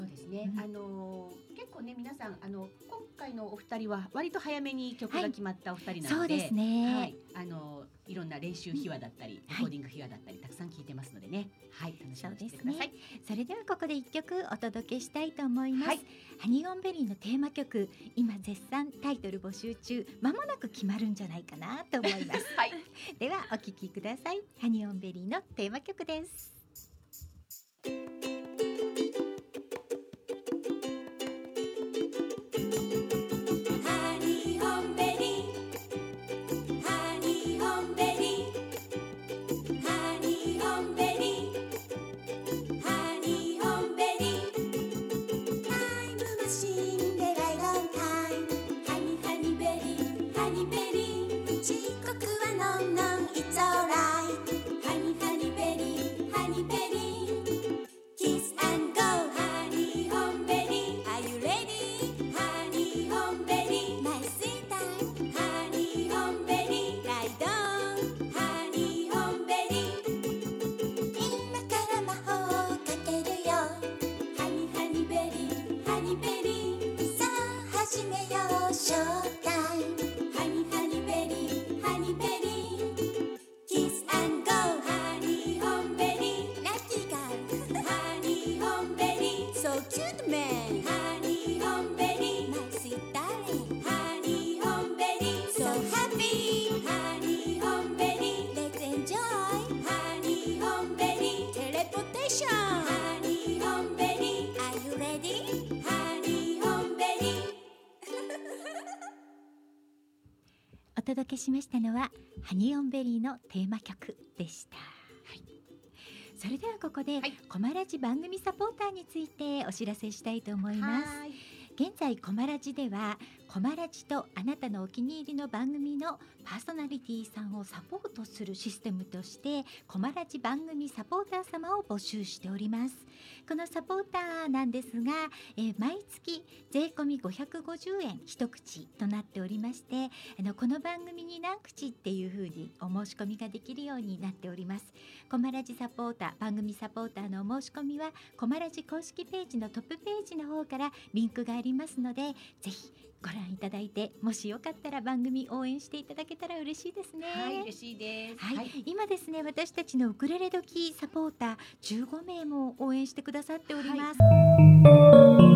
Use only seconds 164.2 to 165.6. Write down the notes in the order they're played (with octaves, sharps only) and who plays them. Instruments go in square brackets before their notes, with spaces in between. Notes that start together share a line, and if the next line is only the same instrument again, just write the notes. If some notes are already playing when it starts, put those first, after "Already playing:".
Already playing: [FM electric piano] G#2 E5
D#3
D#3
D3 D5
A#3 C#5
F3 C#5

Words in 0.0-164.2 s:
そうですね。うんあのー結構ね皆さんあの今回のお二人は割と早めに曲が決まったお二人なそうので、ですね。はい、あのーいろんな練習秘話だったり、レコーディング秘話だったりたくさん聞いてますのでね。はい、楽しみにしててください。それではここで一曲お届けしたいと思います、はい。ハニーオンベリーのテーマ曲今絶賛タイトル募集中。まもなく決まるんじゃないかなと思います。はい。ではお聞きください。ハニーオンベリーのテーマ曲ですハニーオンベリーのテーマ曲でした、はい、それではここで、はい。コマラジ番組サポーターについてお知らせしたいと思います。はい。現在コマラジではコマラジとあなたのお気に入りの番組のパーソナリティさんをサポートするシステムとしてコマラジ番組サポーター様を募集しております。このサポーターなんですが、えー毎月税込み550円一口となっておりましてあのこの番組に何口っていう風にお申し込みができるようになっております。コマラジサポーター番組サポーターのお申し込みはコマラジ公式ページのトップページの方からリンクがありますのでぜひご覧いただいてもしよかったら番組応援していただけたら嬉しいですね。はい、嬉しいです。はい、今ですね私たちのウクレレ時サポーター15名も応援してくださっております。